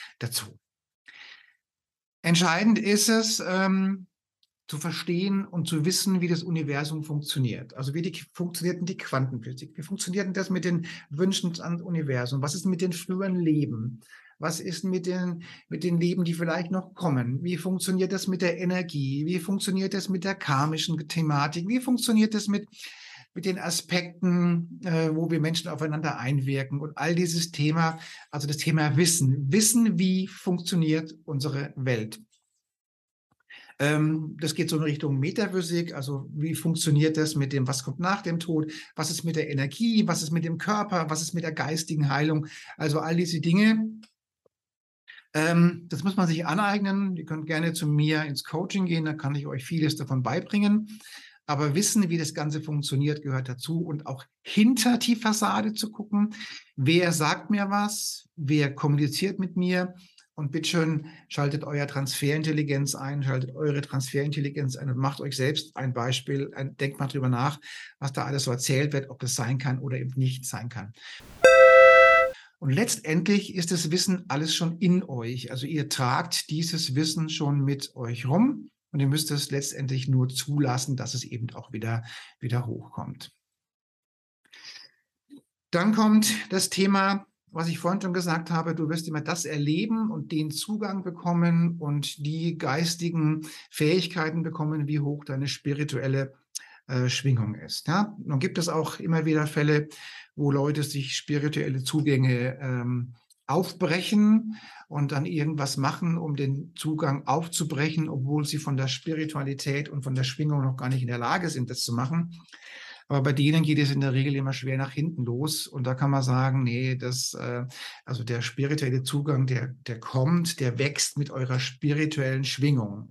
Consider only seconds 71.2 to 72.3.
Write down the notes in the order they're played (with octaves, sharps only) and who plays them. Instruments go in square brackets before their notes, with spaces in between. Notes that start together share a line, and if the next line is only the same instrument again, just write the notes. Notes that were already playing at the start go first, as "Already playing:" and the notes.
[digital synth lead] C5 [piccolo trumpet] E5